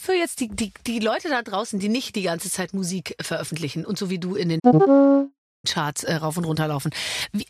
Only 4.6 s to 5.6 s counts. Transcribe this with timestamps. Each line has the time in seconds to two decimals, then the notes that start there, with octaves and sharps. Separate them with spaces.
4.65 B3
4.72 D#3
4.80 G4
4.87 C#4